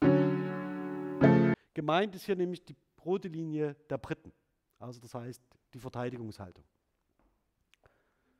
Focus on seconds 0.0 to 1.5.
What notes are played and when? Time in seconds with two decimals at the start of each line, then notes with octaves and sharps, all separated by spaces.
0.02 D3 F#3 C#4
1.21 C#3 F3 A3